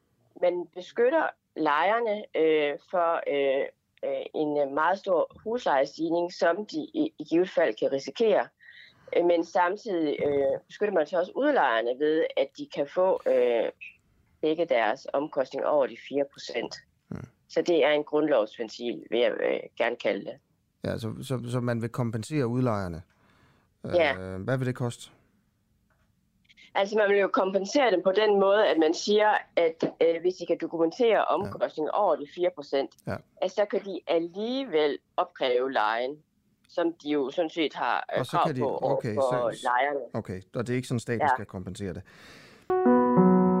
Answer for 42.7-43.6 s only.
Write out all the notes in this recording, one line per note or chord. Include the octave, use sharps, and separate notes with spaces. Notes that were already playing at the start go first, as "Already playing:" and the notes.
Already playing: F#4
B3
F#3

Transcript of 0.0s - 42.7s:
man beskytter lejerne øh, for øh, øh, en øh, meget stor huslejestigning, som de i, i givet fald kan risikere. Øh, Men samtidig øh, beskytter man så også udlejerne ved, at de kan få øh, begge deres omkostninger over de 4 procent. Så det er en grundlovsventil, vil jeg øh, gerne kalde det. Ja, så, så, så man vil kompensere udlejerne. Ja. Øh, hvad vil det koste? Altså man vil jo kompensere dem på den måde, at man siger, at øh, hvis de kan dokumentere omkostninger over de 4 procent, Ja. at så kan de alligevel opkræve lejen, som de jo sådan set har øh, Og så krav kan de- på okay, for så- lejerne. Okay, og det er ikke sådan, staten Ja. skal kompensere det.